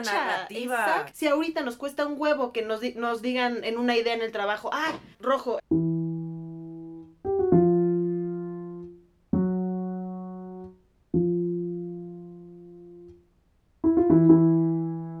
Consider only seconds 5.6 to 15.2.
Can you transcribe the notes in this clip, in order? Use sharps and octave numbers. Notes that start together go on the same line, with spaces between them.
E3 E4
G4
F#4
F3 F4
F#3 F#4
F3 F4
E4
F4
E3 E4
E3 E4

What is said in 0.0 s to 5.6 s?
lucha. narrativa. Exacto. Si ahorita nos cuesta un huevo que nos, di- nos digan en una idea en el trabajo, ah, rojo,